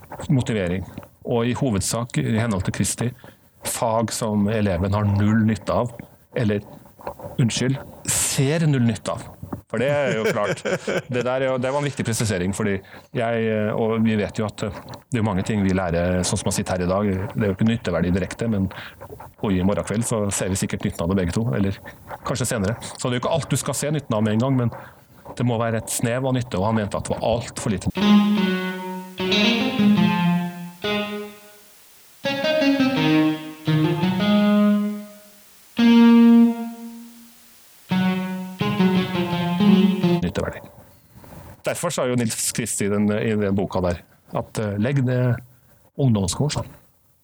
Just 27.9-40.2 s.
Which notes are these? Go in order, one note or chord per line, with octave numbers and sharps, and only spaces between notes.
F#3
G#3
F#3
F#3
G#3
A#3
C4
G#3
F3
G#3
C#4
D#4
C#4
C4
D#3
D#3
F3
F#3
G#3
A#3
F#3
G#3
F#3
F#3
F3
F3
G#3
F#3
F3